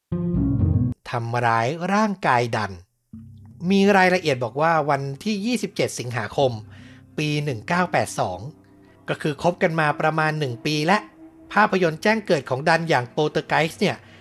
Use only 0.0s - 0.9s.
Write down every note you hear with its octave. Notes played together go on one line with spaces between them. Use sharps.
F3
C2 A2 C#4
F2 G#2 C3 D#3
B2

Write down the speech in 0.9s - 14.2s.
ทำร้ายร่างกายดัน มีรายละเอียดบอกว่าวันที่ 27 สิงหาคม ปี 1982 ก็คือคบกันมาประมาณ 1 ปีและ ภาพยนตร์แจ้งเกิดของดันอย่าง Poltergeist เนี่ย